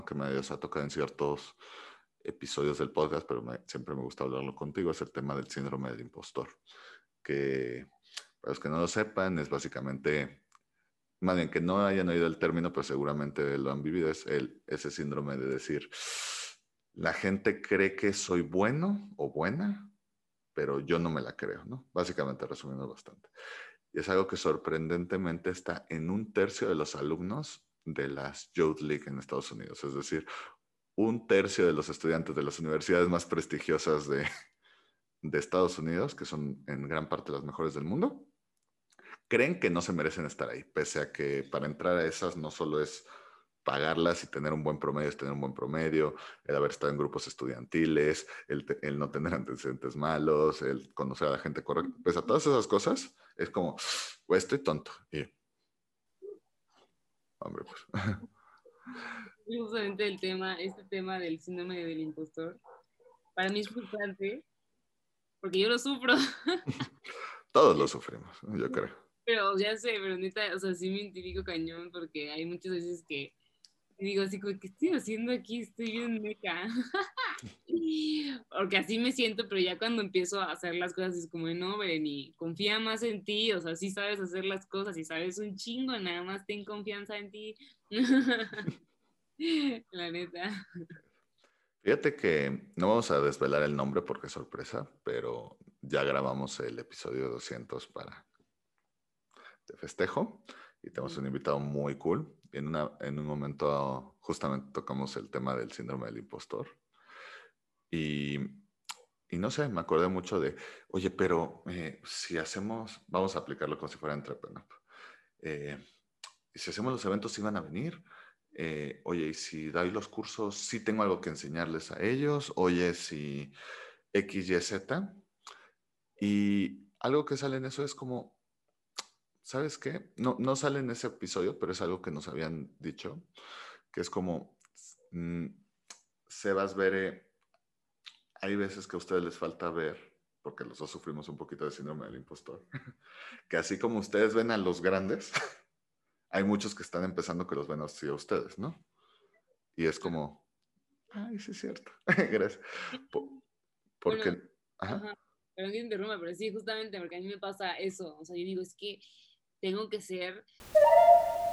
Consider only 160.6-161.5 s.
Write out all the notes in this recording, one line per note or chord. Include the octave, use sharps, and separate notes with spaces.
D#5
D5
A#5
E5
F5